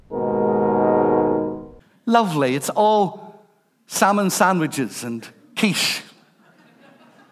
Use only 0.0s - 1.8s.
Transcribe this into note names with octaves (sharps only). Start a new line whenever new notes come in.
D#2 G#2 B2 G#3 A#4